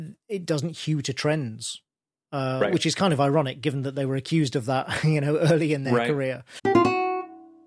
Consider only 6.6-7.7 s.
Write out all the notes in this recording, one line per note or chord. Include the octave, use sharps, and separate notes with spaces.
G4
F4
F#4